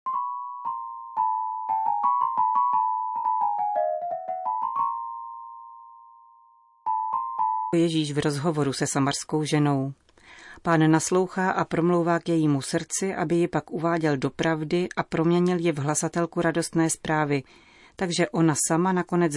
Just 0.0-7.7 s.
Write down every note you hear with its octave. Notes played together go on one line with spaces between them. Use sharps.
C6
B5 C#6
A#5 C6
A5 B5
G5 A5
G#5 A#5
B5 C#6
A#5 C6
A5 B5
B5 C#6
A5 B5
A#5
A5 B5
G#5 A#5
F#5 G#5
D#5 F5
F5
E5 F#5
E5 F#5
A5 B5
A#5 C6
C#6
A#5 C6
A5 B5
A#5 C6
A5 B5